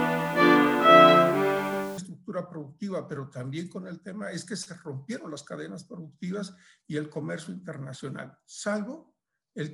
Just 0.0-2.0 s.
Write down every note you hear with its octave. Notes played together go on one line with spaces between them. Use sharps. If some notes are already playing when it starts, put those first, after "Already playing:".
Already playing: E3 B3 D4
D3 F3 B3 D4 D5
D3 F3 C4 E5
G3 D4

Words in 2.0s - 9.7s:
estructura productiva, pero también con el tema, es que se rompieron las cadenas productivas y el comercio internacional, salvo el